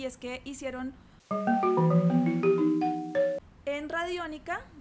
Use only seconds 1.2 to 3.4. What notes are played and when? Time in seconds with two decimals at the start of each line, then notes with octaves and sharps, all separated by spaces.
1.31 G3
1.47 A#3
1.63 F#4
1.77 E3
1.90 F3
2.10 B3
2.26 E4
2.43 G4
2.58 D#4
2.81 F#5
3.15 C#5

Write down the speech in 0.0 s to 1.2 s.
es que hicieron